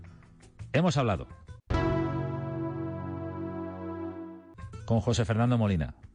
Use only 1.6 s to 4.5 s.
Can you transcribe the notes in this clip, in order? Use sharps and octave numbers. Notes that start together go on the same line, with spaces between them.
F#2 A#2 C#3 E4